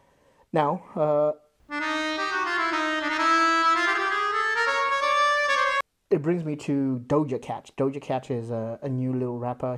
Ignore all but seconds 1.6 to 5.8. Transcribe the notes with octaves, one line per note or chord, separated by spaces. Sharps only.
D4
D#4
G4
F#4
F4
E4
D#4
D4
D#4
E4
E4
F4
G4
G#4
G4
G#4
A4
A#4
C#5
C#5
D5
C#5
C5
C#5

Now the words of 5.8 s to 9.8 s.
it brings me to Doja Cat. Doja Cat is a, a new little rapper.